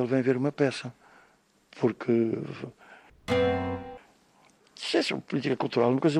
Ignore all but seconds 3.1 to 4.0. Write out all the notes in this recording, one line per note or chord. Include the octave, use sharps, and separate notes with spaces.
F#2 B3 C4